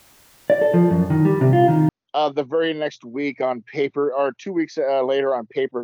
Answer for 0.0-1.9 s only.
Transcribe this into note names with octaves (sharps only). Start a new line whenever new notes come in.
D5
A4
F3
F#2
D#3
G3
C3
F4
D#3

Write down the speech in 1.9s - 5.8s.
uh, the very next week on paper, or two weeks uh, later on pay per